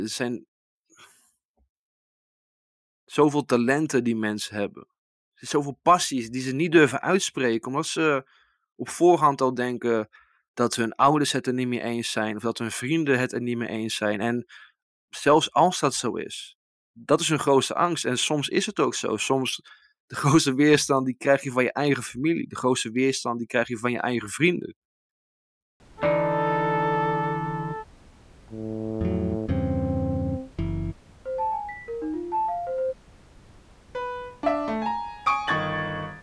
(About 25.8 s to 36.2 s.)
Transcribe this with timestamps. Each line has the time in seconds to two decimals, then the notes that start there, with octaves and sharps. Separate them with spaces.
26.03 D3 E3 D#4 A4 D5
28.51 A2
29.01 F2 F#3
29.49 E2 G2 C#3 C4
30.59 F#1 E3
31.26 C5
31.38 A5
31.52 G#5
31.69 B6
31.88 A#4
32.02 D#4
32.14 F4
32.32 A5
32.48 F5
32.67 C5
32.78 C5
33.95 B4
34.43 D4 E5
34.68 A3
34.82 G#5 A#5
35.26 G#5 C#6 D#6 D7
35.47 G1 D#3 C#6 G#6 A6 F#7